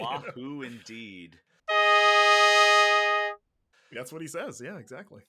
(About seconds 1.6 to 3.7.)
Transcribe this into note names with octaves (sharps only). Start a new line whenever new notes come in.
G#4 D#5